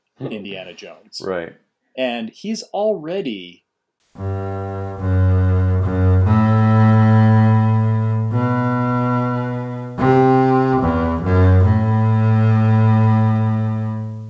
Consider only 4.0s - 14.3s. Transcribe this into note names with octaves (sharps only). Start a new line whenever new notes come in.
G2
F#2
F#2
A2
B2
C3
E2
F#2
A2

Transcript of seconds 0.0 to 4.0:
Indiana Jones. right And he's already